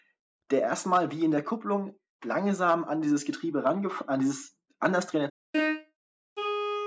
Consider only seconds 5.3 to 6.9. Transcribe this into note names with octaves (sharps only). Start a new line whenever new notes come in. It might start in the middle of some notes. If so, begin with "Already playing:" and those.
D#4
G#4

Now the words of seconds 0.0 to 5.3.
der erstmal wie in der Kupplung langsam an dieses Getriebe rangefahren, an dieses anders drehende